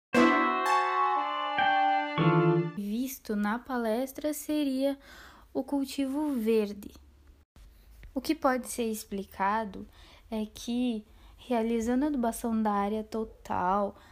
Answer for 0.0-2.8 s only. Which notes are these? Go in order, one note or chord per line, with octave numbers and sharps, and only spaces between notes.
B3 D4 E4 F#4 C5 E5
G#5 A5 C#6
D4
G5
D#3 E3 F4 A4 C#6